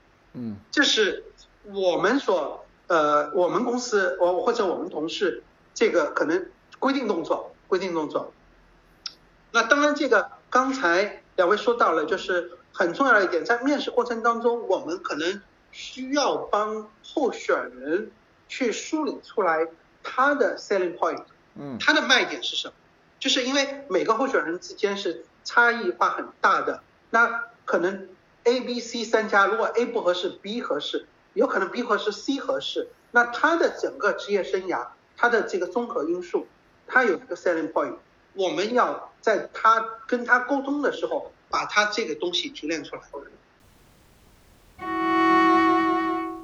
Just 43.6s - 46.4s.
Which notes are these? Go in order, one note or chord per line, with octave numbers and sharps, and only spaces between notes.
E4 F#4